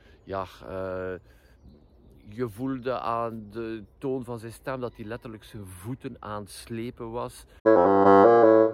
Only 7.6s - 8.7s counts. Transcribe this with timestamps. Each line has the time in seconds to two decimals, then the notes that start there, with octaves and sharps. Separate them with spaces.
7.65 A2
7.76 F2
7.85 G2
8.05 G2
8.25 A#2
8.43 A2